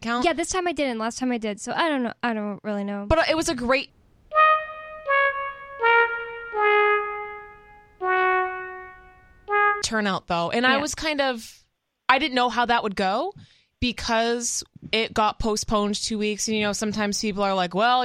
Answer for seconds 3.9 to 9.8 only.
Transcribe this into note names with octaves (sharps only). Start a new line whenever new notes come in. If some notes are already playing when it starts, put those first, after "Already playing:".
D#5
C#5
A#4
G#4
F#4
G#4